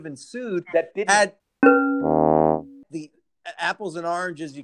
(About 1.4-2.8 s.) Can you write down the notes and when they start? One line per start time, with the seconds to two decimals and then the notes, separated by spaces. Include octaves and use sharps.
1.63 C#4 B4
2.03 D#2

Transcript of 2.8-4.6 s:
the apples and oranges you